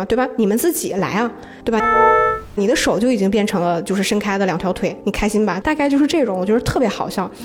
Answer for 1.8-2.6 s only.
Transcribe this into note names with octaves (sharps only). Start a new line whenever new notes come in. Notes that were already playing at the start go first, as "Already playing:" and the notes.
Already playing: A#3 A4
B2